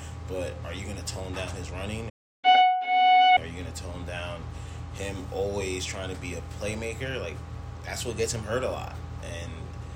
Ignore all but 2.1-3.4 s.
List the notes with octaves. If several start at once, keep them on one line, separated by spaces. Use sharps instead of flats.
F#5
F#5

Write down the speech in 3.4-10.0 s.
Are you going to tone down him always trying to be a playmaker? Like, that's what gets him hurt a lot. And